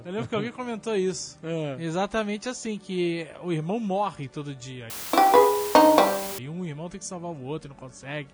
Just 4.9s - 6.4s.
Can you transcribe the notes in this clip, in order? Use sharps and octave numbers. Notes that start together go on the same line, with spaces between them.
E4 G4
G#4 B4
D3 D#4
G3